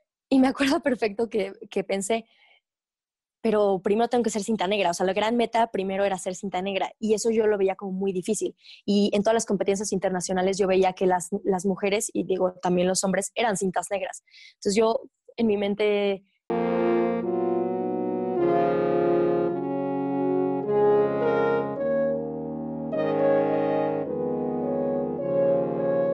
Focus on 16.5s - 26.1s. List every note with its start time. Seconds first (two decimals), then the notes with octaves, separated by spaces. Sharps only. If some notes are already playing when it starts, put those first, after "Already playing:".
Already playing: F2 F3 A#3
16.66 F4
17.23 A#2 F#3 B3 F4
17.79 D#4
18.36 D#2 C#3 F3 F4
18.93 F4
19.50 C#3 F#3 C#4
20.07 F#4
20.64 F2 C#3 G#3 G#4
21.21 A#4
21.77 D#2 D#3 A#3 C#4 C#5
22.92 G#2 D#3 G#3 C#4 D#5
23.20 C#5
23.49 D#5
24.05 F2 D#3 G#3 B3 B4
24.63 C#5
25.19 D#2 C#3 F3 C#5
25.76 C#5